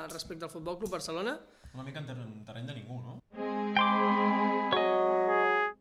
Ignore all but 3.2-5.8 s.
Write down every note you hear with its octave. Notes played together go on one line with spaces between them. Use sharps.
G#3 C4 G#4
G5 B5 C6 D6
F#3 C#5 D#5
G#4